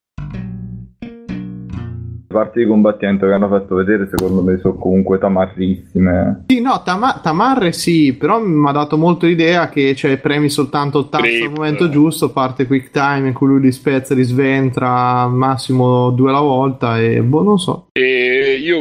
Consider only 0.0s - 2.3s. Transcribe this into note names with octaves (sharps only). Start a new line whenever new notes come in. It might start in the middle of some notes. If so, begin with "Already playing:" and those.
G1
A#1 F#3 G3
A#3
B1 F#3 A#3 D4
F2 A#2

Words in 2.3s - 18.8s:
parti di combattimento che hanno fatto vedere secondo me sono comunque tamarrissime. Sì, no, Tama- Tamarre sì, però mi ha dato molto l'idea che cioè, premi soltanto il tasto al momento giusto, parte quick time in cui lui li spezza, li sventra al massimo due alla volta e boh, non so. E io